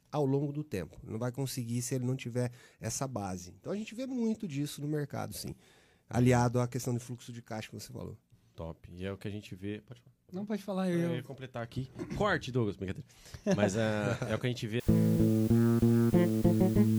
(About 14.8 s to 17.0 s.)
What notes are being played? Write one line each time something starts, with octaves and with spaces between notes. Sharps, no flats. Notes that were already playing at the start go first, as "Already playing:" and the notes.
A2 E3
A2
A#2
A#2
A2 F3
A2 F3
F#3
A2 G#3